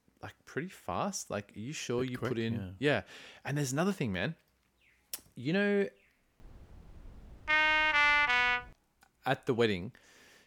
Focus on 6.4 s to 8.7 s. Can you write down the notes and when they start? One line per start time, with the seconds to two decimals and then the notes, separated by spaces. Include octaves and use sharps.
7.49 D#4
7.93 D4
8.27 B3